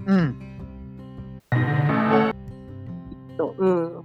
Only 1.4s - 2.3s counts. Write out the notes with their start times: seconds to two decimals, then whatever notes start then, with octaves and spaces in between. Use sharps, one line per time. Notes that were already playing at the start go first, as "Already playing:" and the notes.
1.52 G#2 B2 A#6
1.68 D3
1.89 A1 A3
2.11 A4 C#5 F#5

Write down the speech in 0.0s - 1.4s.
うん。